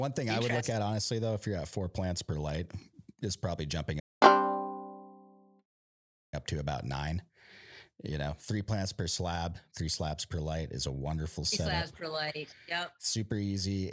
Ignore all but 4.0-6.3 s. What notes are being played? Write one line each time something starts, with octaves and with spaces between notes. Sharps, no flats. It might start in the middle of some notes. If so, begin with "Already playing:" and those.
G3 C4 D4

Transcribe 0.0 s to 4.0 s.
one thing I would look at honestly, though, if you're at four plants per light, is probably jumping